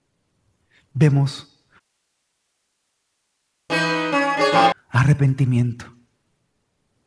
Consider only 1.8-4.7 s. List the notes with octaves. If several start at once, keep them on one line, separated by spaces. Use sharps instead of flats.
E3 D#4 B4
C#4
D4 G#4 C#5
A2 F3 C#4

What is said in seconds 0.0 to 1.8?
Vemos